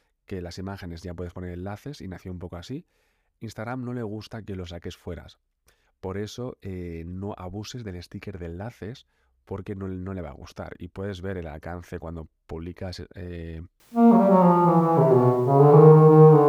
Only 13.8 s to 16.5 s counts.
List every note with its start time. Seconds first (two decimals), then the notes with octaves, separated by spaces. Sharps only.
13.94 A#3
14.12 F#3
14.18 G3
14.30 F#3
14.42 F3
14.66 E3
14.82 E3
14.98 C3
15.13 B2
15.45 C#3
15.61 D3
15.72 E3
15.77 D#3
15.93 D#3
16.09 D#3
16.32 D3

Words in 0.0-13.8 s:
Que las imágenes ya puedes poner enlaces y nació un poco así. Instagram no le gusta que lo saques fueras. Por eso eh, no abuses del sticker de enlaces porque no, le va a gustar. Y puedes ver el alcance cuando publicas eh,